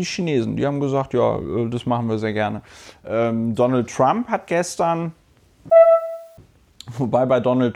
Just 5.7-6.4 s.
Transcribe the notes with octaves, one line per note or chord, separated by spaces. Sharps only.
E5
E5